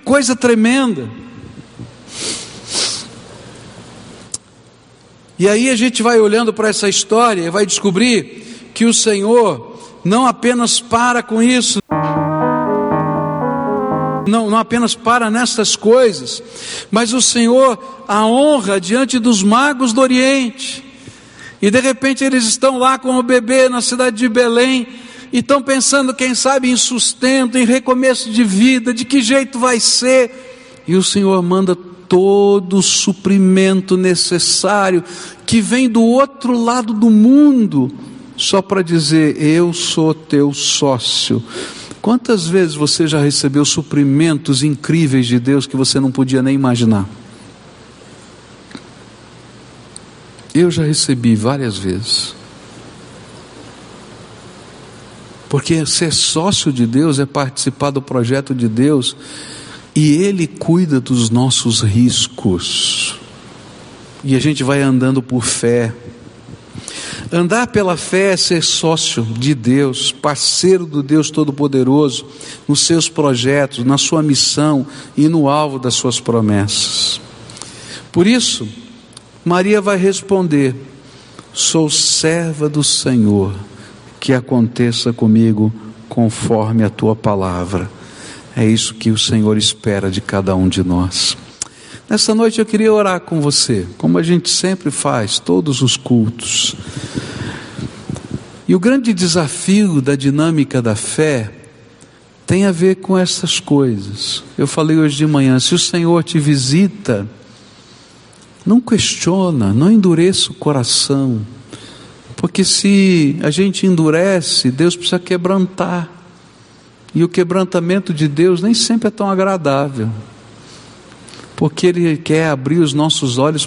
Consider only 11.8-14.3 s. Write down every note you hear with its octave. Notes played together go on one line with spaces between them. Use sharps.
D#3 D4
D#3
D#4
B3
G#3 D4
D#3
D4
D#3
B3 C#4
G#3
C4
D#3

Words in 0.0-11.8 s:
coisa tremenda. E aí a gente vai olhando para essa história e vai descobrir que o Senhor não apenas para com isso,